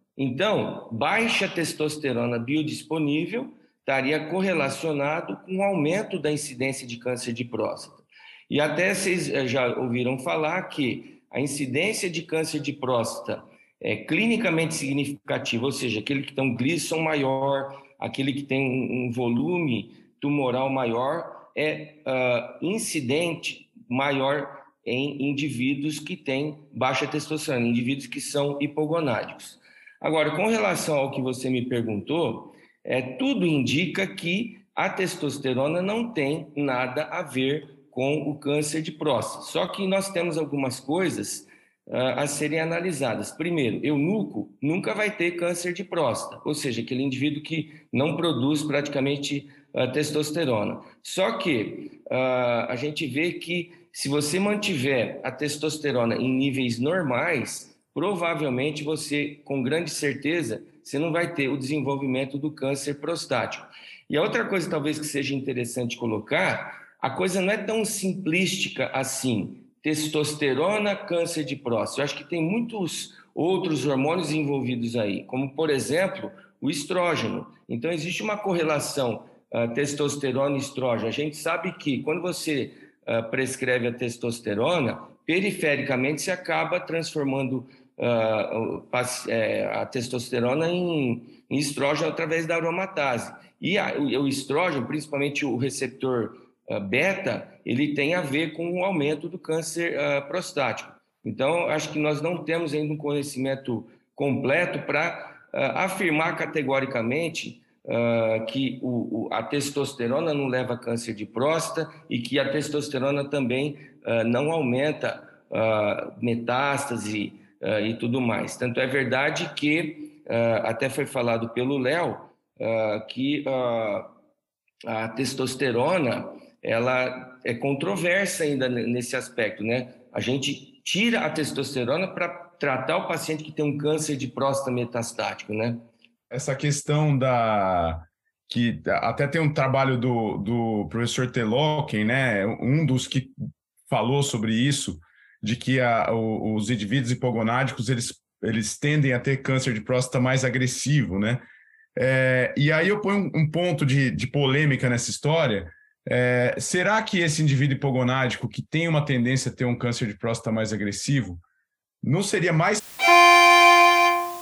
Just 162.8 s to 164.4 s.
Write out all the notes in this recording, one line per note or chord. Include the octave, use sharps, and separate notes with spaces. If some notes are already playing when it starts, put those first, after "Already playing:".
F4 G5